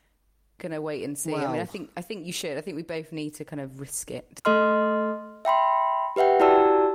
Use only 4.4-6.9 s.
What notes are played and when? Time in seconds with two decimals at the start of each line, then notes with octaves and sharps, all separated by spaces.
4.45 A3 A4 D#5 C6 F6
5.45 E5 G5 B5 C6
6.16 G4 B4 E5 F#5 G5
6.40 E4 F#4 G4 D5 A5 E6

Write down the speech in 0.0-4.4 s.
going to wait and see? I mean, I think I think you should. I think we both need to kind of risk it.